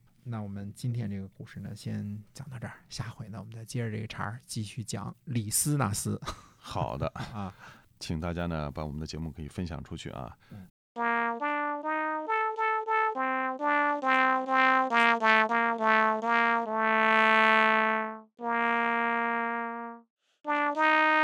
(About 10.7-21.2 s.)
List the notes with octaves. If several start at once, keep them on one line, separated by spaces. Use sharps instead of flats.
A#3
D4
D#4
A4
A4
A4
C4
D4
C4
C4
A#3
A3
A#3
A3
A#3
A3
A#3
D4
D#4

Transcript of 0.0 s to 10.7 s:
那我们今天这个故事呢，先讲到这儿，下回呢，我们再接着这个茬儿继续讲李斯那斯好的， 啊。请大家呢把我们的节目可以分享出去啊嗯。